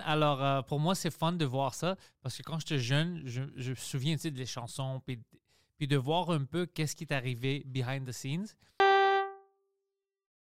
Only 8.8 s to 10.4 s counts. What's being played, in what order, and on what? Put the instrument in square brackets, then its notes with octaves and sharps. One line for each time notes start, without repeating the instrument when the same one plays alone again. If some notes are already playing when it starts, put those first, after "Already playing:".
Already playing: [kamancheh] G4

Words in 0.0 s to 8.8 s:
Alors, euh, pour moi, c'est fun de voir ça parce que quand j'étais jeune, je, je me souviens tu sais, des chansons, puis, puis de voir un peu qu'est-ce qui est arrivé behind the scenes.